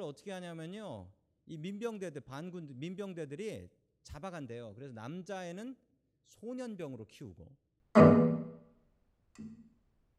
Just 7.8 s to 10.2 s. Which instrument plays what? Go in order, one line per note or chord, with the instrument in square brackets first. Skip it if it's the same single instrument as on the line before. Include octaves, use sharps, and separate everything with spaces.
[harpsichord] E2 G2 A#2 E3 G#3 A3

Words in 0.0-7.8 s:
어떻게 하냐면요. 이 민병대들 반군 민병대들이 잡아간대요. 그래서 남자애는 소년병으로 키우고